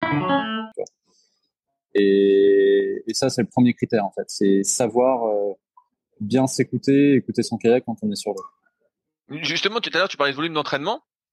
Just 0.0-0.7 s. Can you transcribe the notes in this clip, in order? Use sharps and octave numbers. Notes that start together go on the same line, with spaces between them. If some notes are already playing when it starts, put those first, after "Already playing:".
E4
D3
F#3
C#4
A3